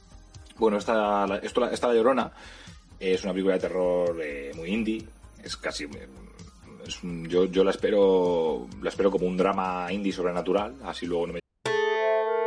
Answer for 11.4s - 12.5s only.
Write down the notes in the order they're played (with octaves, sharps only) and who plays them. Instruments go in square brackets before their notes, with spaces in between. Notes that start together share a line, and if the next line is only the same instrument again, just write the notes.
[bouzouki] A3 [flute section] G#4
[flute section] C5 E5
A#4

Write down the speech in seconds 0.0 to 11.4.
Bueno, esta, esto, esta La Llorona es una película de terror muy indie, es casi... yo, yo la espero la espero como un drama indie sobrenatural, así luego no me